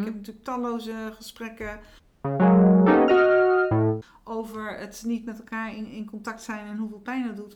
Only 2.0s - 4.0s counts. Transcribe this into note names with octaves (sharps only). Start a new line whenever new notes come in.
C#3
F#3 G#3 A#3
A#3 B3 C#4 D#4 G4 A4
F#4 D#5 F6
A2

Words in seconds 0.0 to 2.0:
ik heb natuurlijk talloze gesprekken